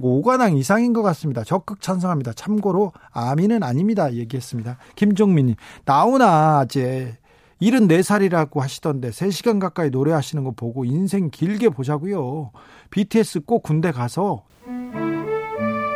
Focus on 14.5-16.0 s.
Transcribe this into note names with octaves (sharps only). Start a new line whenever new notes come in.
B3
D3 A3 E4
A4
A2 A3 D5